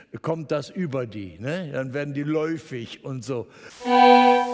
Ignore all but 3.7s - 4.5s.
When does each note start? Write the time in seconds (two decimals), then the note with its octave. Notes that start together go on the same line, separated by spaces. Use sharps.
3.86 B3 G5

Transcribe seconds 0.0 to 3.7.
kommt das über die, ne? dann werden die läufig und so.